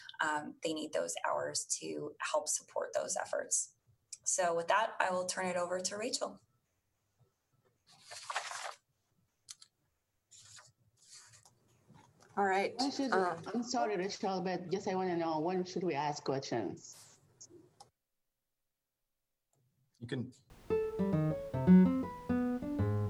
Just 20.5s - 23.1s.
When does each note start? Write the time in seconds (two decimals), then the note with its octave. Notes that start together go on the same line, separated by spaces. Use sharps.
20.70 A4
20.99 G3
21.13 D#3
21.31 C#5
21.54 C3
21.67 F#3
21.85 C4
22.03 B4
22.29 B3
22.62 D4
22.79 G#2